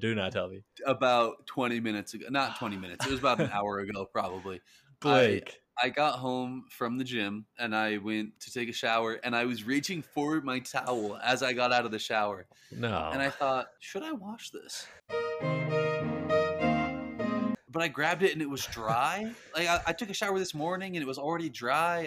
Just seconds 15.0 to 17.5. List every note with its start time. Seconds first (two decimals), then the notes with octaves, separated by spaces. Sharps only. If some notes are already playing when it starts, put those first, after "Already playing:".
15.10 A#4 D#5
15.40 C3 D#3 C4 G#4 C5
15.69 A#4 D#5
15.99 F2 D#3 A#3
16.29 A#4 D#5
16.59 D#2 D#3 C4 C5 F5
17.18 A#2 G#3 C4 A#4 D#5